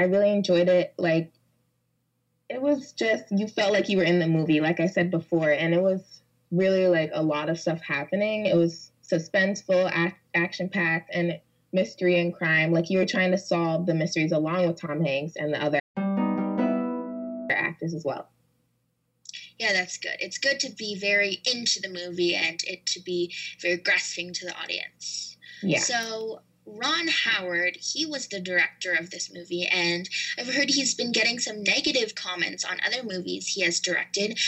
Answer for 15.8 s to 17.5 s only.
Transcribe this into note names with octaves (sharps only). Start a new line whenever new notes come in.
G3
B3 D#4
G3
B3 E4 B4 E5